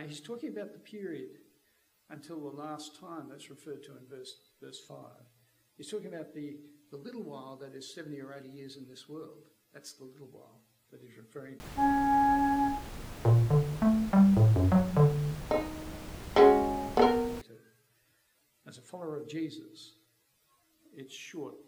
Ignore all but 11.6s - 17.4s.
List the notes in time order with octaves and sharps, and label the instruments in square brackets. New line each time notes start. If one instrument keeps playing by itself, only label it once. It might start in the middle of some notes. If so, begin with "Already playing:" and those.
[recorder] C#4
[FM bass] A#2
D3
A3
G3
A2
F#2
F#3
D3
[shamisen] D#4
G#3 C#4 F#4
B3 A4 A#4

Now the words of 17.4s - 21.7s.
to. As a follower of Jesus, it's short